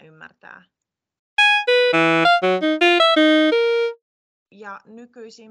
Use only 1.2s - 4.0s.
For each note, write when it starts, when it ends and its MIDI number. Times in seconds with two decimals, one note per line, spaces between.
1.38 1.59 80
1.68 1.90 71
1.93 2.21 52
2.25 2.36 77
2.43 2.56 54
2.62 2.75 63
2.81 2.99 65
3.00 3.13 76
3.16 3.49 63
3.52 3.87 70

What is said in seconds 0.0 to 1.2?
ymmärtää.